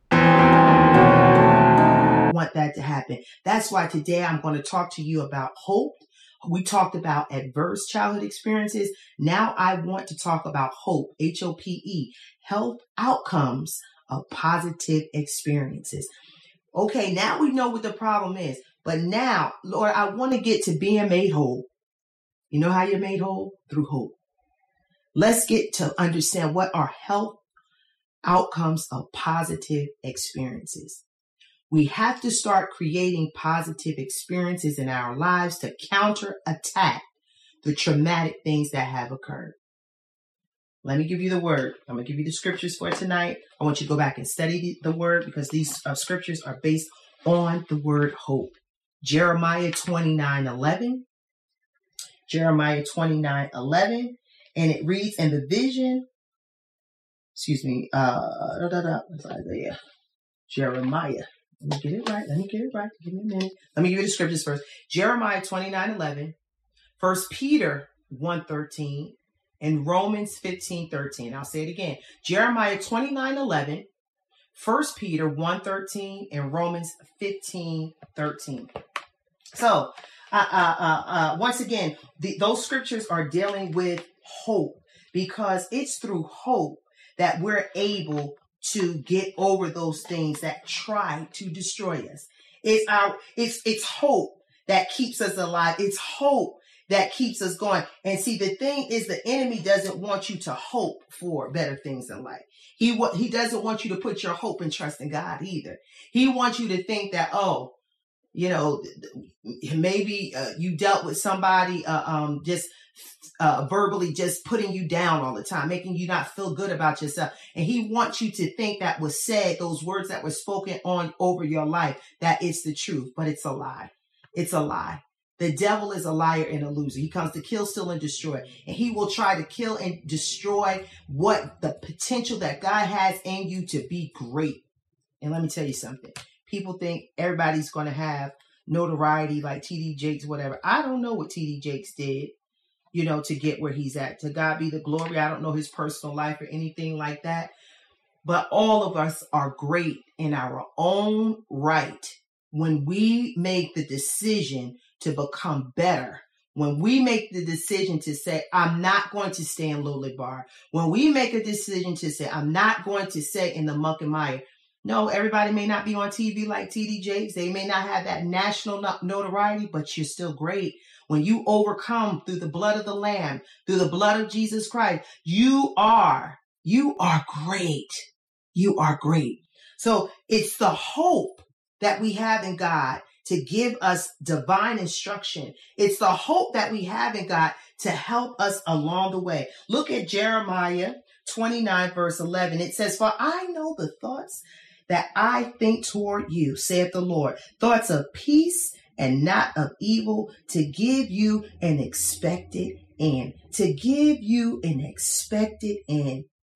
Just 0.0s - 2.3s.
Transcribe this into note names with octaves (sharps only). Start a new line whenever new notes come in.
E2 E3 C4
F#3
E2 E3
G3
D#2 D#3
B2 F#3
A3
D#4